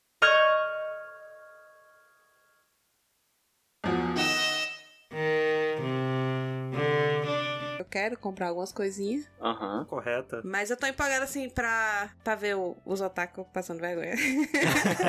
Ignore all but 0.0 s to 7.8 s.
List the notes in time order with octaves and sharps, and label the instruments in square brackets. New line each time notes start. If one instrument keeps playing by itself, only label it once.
[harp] D#5 C#6 F6 G6 G#6 C#7
[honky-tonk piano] E2 F3 F#4
[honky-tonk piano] D#3 F#5 [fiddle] D#5 E6
[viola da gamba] D#3
C3
D3
D4